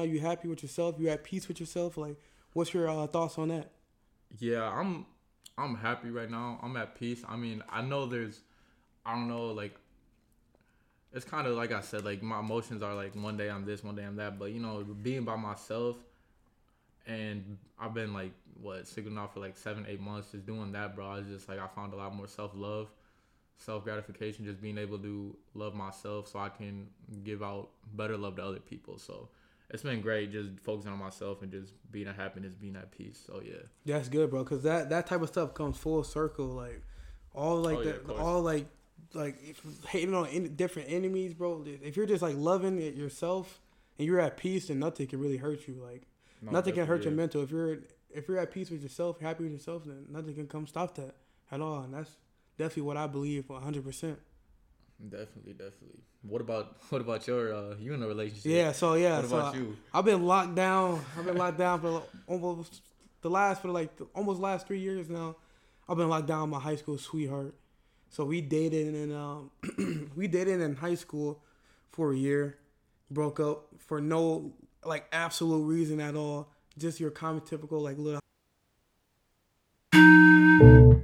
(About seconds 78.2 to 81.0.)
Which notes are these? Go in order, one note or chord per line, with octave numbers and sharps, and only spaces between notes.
F3 D#4
C#2 B2 A4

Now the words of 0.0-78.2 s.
You happy with yourself? You at peace with yourself? Like, what's your uh, thoughts on that? Yeah, I'm I'm happy right now. I'm at peace. I mean, I know there's I don't know like it's kind of like I said, like my emotions are like one day I'm this, one day I'm that. But you know, being by myself, and I've been like what out for like seven, eight months, just doing that, bro. I just like I found a lot more self love, self gratification, just being able to love myself, so I can give out better love to other people. So it's been great, just focusing on myself and just being at happiness, being at peace. So yeah, that's good, bro. Cause that that type of stuff comes full circle, like all like oh, yeah, all like like hating on different enemies, bro. If you're just like loving it yourself and you're at peace, then nothing can really hurt you. Like no, nothing can hurt yeah. your mental. If you're if you're at peace with yourself, happy with yourself, then nothing can come stop that at all. And that's definitely what I believe 100. percent Definitely, definitely. What about what about your uh you in a relationship? Yeah, so yeah. What so about you? I've been locked down. I've been locked down for almost the last for like almost last three years now. I've been locked down with my high school sweetheart. So we dated in um, we dated in high school for a year, broke up for no like absolute reason at all, just your common typical like little